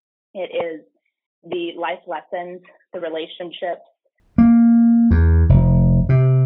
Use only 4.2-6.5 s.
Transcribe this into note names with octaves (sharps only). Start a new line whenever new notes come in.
A#3
E2
F1
C3